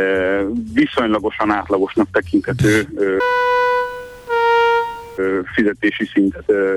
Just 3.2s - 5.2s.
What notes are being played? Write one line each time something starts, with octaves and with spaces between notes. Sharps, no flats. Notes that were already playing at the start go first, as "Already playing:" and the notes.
Already playing: B4
A#4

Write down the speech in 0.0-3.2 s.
viszonylagosan átlagosnak tekinthető e,